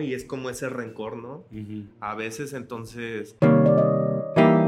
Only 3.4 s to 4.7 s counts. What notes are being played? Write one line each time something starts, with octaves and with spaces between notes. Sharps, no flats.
C3 D#3 G3 A#3 C#5
D5
D#5
E3 G3 A#3 D#4 G4 E5